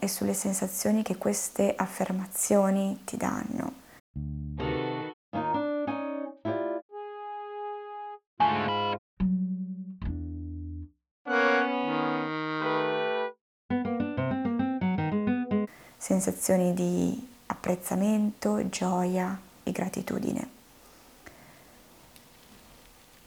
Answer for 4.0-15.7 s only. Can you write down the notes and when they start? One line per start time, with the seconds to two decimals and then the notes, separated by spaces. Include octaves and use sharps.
4.16 D2
4.60 C3 D#3 F#4 A4 B4
5.33 D#2 A#3 C#4 D#4 F4
5.54 D4
5.87 C#4 D#4 D5 G#5
6.45 E4 F4 G4 C#5 D5
6.92 G#4
8.40 G#2 D3 A3 F4 G#5
8.68 D#5 B5
9.20 F#3 G3
10.02 E2 D4
11.28 A#3 B3 C#4 C#5 F#5
11.82 D#3
12.61 A3 G4 B4
13.70 B3
13.85 A#3
14.00 D4
14.17 C3
14.31 C4
14.45 A#3
14.59 C4
14.81 F#3
14.98 D#3
15.11 G#3
15.27 B3
15.51 G#3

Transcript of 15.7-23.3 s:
sensazioni di apprezzamento, gioia e gratitudine.